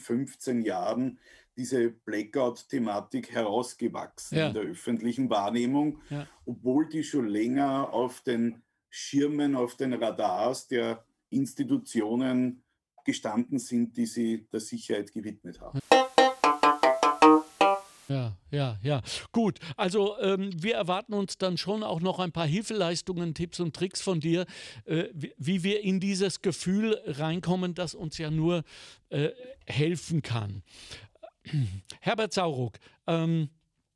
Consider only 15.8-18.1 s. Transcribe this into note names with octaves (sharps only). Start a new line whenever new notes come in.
C4
C4
D3
D3
C3
D3
D#3
G3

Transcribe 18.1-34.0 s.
Ja, ja, ja. Gut, also ähm, wir erwarten uns dann schon auch noch ein paar Hilfeleistungen, Tipps und Tricks von dir, äh, wie, wie, wir in dieses Gefühl reinkommen, das uns ja nur äh, helfen kann. Herbert Sauruck, ähm,